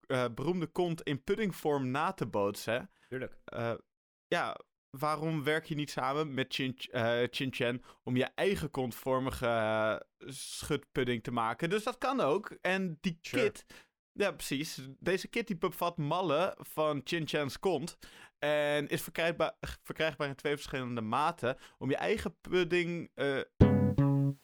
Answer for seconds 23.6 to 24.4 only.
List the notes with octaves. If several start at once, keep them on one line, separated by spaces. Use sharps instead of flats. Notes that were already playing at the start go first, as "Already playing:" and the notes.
G2 C#3 G#3 B3
C#3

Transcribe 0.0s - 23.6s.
beroemde kont in puddingvorm na te bootsen. Tuurlijk. Ja, waarom werk je niet samen met Chin, eh Chin Chen om je eigen kontvormige eh, schutpudding te maken? Dus dat kan ook. En die Sure. kit, ja precies, deze kit die bevat mallen van Chin Chen's kont. En is verkrijgbaar, verkrijgbaar in twee verschillende maten. Om je eigen pudding eh,